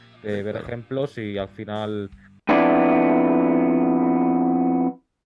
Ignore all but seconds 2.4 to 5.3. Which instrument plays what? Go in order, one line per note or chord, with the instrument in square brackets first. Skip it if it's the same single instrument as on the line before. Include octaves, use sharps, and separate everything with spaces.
[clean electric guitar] F2 B3 D4 E4 D5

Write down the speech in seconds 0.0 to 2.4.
de ver ejemplos y al final